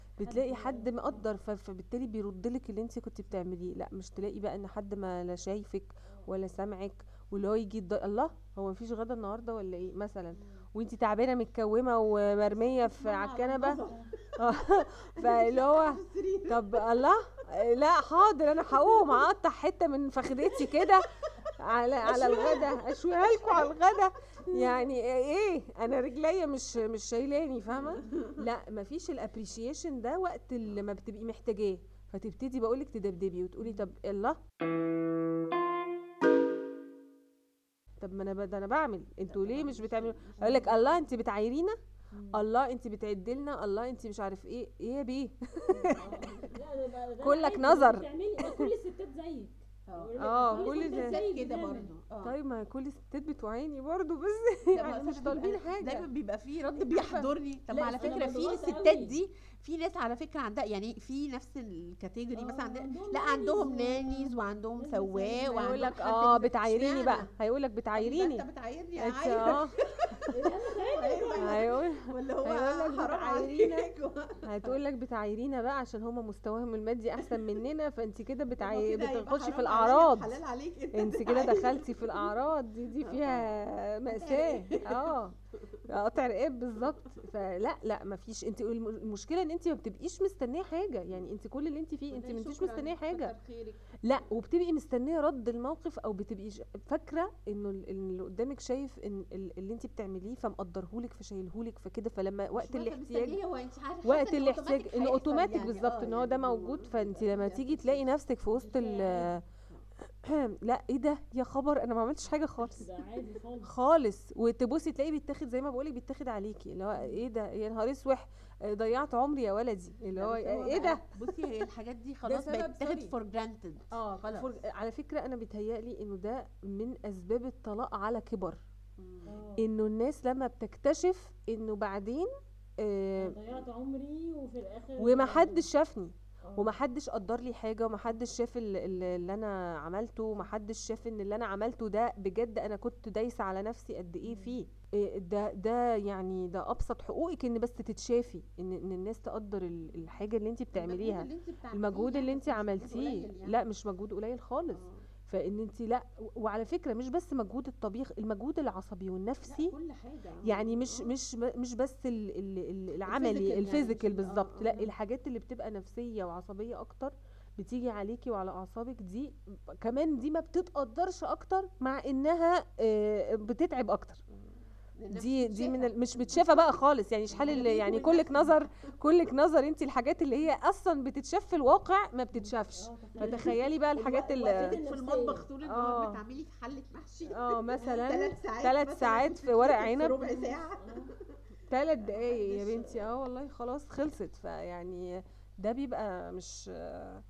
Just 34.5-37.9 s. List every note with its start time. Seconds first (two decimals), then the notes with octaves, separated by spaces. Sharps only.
34.61 E3
35.52 F4
36.21 C#4 E4 G4 A4 B4 D#5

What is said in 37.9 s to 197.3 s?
طب ما أنا ب- ده أنا بعمل. أنتوا ليه مش بتعملوا؟ أقول لك الله انت بتعايرينا الله انت بتعدلنا الله انت مش عارف إيه. إيه يا بيه؟ كلك نظر. كل الستات زيك. آه. كل الستات ده زي كده بتعمل. برضه آه. طيب ما كل الستات بتوعيني برضو بس يعني مش طالبين حاجة. دايما بيبقى في رد بيحضرني. طب على فكرة في الستات. دي في ناس على فكرة عندها يعني في نفس الكاتيجوري مثلا آه، عندهم لا عندهم نانيز وعندهم سواق هيقول لك آه بتعايريني؟ بقى؟ هيقول لك بتعايريني. أنت بتعايرني عاير آه. هيقول ولا هو هيقول لك بتعايرينا. هتقول لك بتعايرينا بقى عشان هما مستواهم المادي أحسن مننا فأنت كده بتعاي... كده يبقى بتخشي في الأعراض. حلال عليك. أنت كده دخلتي في الأعراض دي دي فيها مأساة. آه. قطع رقاب بالظبط. فلا لا مفيش انت الم- المشكلة ان انت ما بتبقيش مستنية حاجة. يعني انت كل اللي انت فيه انت ما انتيش مستنية حاجة. لا وبتبقي مستنية رد الموقف أو بتبقي فاكرة انه اللي قدامك شايف ان ال- اللي انت بتعمليه فمقدرهولك فشايلهولك فكده. فلما وقت الاحتياج انت وقت الاحتياج هيحصل اوتوماتيك يعني. بالظبط آه، إن هو ده يعني موجود. فانت لما يعني تيجي تلاقي نفسك في وسط لا إيه ده؟ يا خبر أنا ما عملتش حاجة خالص. ده عادي خالص. خالص. وتبصي تلاقيه بيتاخد زي ما بقولك بيتاخد عليكي. اللي هو إيه ده؟ يا نهار أسوح. ضيعت عمري يا ولدي. اللي هو إيه ده؟ بصي هي الحاجات دي خلاص سبب بقت تاخد sorry. for granted آه خلاص. فر- على فكرة أنا بيتهيألي إنه ده من أسباب الطلاق على كبر. إنه الناس لما بتكتشف إنه بعدين آه، ضيعت عمري وفي الآخر ومحدش شافني. ومحدش قدر لي حاجة ومحدش شاف ال- ال- اللي أنا عملته ومحدش شاف إن اللي أنا عملته ده بجد أنا كنت دايسة على نفسي قد إيه فيه. إيه ده ده يعني ده أبسط حقوقك إن بس تتشافي إن إن الناس تقدر ال- الحاجة اللي انت بتعمليها المجهود اللي انت اللي عملتيه. يعني. لا مش مجهود قليل خالص. آه. فإن انت لا وعلى فكرة مش بس مجهود الطبيخ المجهود العصبي والنفسي كل حاجة. يعني مش. مش مش بس ال- ال- ال- العملي الفيزيكال يعني بالظبط آه، لا آه. الحاجات اللي بتبقى نفسية وعصبية أكتر بتيجي عليكي وعلى أعصابك دي كمان دي ما بتتقدرش أكتر مع إنها آه، بتتعب أكتر دي دي من مش متشافه بقى خالص. يعني شحال يعني كل كلك. نظر كلك نظر انت الحاجات اللي هي أصلا بتتشاف في الواقع ما بتتشافش. آه، تخيلي. فتخيلي بقى الحاجات اللي في. المطبخ طول النهار آه. بتعملي في حلة محشي. آه مثلا ثلاث ساعات ثلاث ساعات في ورق عنب. ربع ساعة. ثلاث دقايق يا بنتي. آه والله خلاص خلصت. فيعني ده بيبقى مش